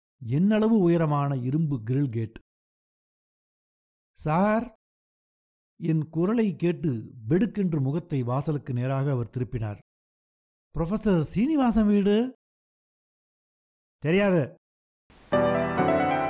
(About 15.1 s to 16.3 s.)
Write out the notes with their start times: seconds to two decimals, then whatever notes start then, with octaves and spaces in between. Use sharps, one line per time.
15.32 E2 B2 G3 D5
15.55 E5
15.77 F#2 D3 F#3 C4 E4 F#5
15.88 E5
16.00 F#5
16.11 G5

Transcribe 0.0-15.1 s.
என்னளவு உயரமான இரும்பு கிரில் கேட் சார் என் குரலை கேட்டு வெடுக்கென்று முகத்தை வாசலுக்கு நேராக அவர் திருப்பினார். புரொஃபசர் சீனிவாசன் வீடு? தெரியாத.